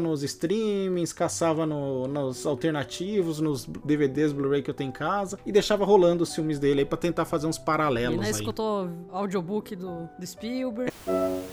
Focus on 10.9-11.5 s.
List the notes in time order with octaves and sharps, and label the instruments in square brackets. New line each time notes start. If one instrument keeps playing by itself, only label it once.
[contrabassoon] F#2 [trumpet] E5